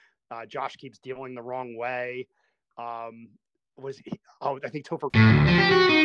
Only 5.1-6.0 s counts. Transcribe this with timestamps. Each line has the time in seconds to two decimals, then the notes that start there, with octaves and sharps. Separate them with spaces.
5.15 A2
5.30 D2
5.47 F3
5.58 G4
5.71 F#4
5.89 D#4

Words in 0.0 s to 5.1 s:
Uh, Josh keeps dealing the wrong way. Um, was he, oh, I think Topher